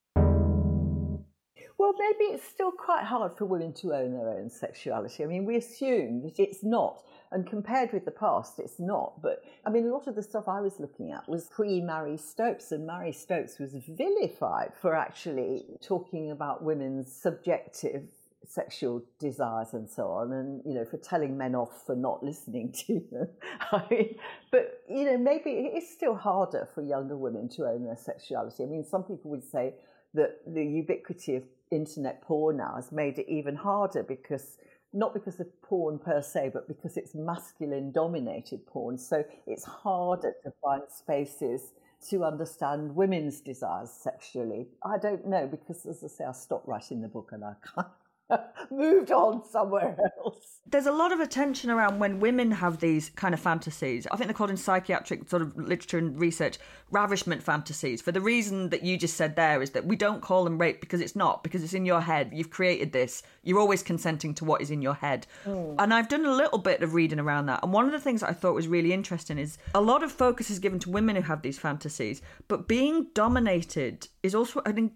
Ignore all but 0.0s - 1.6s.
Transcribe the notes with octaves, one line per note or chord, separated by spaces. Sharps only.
E2 D3 E3 G3 G#3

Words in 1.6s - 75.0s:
Well, maybe it's still quite hard for women to own their own sexuality. I mean, we assume that it's not. And compared with the past, it's not. But I mean, a lot of the stuff I was looking at was pre Marie Stopes, and Marie Stopes was vilified for actually talking about women's subjective sexual desires and so on, and you know, for telling men off for not listening to them. I mean, but you know, maybe it's still harder for younger women to own their sexuality. I mean, some people would say that the ubiquity of internet porn now has made it even harder because not because of porn per se, but because it's masculine dominated porn. So it's harder to find spaces to understand women's desires sexually. I don't know because, as I say, I stopped writing the book and I of moved on somewhere else. There's a lot of attention around when women have these kind of fantasies. I think they're called in psychiatric sort of literature and research ravishment fantasies. For the reason that you just said there is that we don't call them rape because it's not, because it's in your head. You've created this. You're always consenting to what is in your head. Mm. And I've done a little bit of reading around that. And one of the things that I thought was really interesting is a lot of focus is given to women who have these fantasies, but being dominated is also an